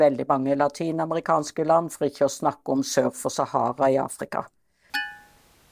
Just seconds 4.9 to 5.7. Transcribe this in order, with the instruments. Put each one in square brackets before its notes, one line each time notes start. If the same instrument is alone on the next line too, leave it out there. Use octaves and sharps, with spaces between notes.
[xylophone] G#5 F#6 G#6 A6 D#7 F#7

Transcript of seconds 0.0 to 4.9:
veldig mange latinamerikanske land, for ikke å snakke om sør for Sahara i Afrika.